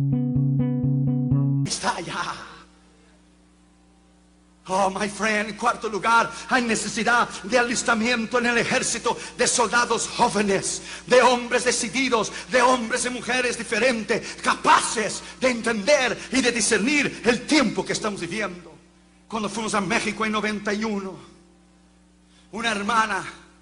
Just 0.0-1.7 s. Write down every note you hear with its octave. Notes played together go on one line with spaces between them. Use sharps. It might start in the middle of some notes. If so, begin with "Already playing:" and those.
Already playing: C#3
B3
C#3
B3
C#3
B3
C#3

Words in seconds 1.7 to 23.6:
está allá. Oh, my friend, en cuarto lugar, hay necesidad de alistamiento en el ejército de soldados jóvenes, de hombres decididos, de hombres y mujeres diferentes, capaces de entender y de discernir el tiempo que estamos viviendo. Cuando fuimos a México en 91, una hermana